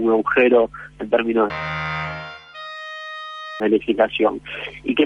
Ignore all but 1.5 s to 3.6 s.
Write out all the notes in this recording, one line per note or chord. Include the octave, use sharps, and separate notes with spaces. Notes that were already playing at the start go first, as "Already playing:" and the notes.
Already playing: D#2 D#3 C4 F5
D#5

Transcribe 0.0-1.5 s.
un agujero en términos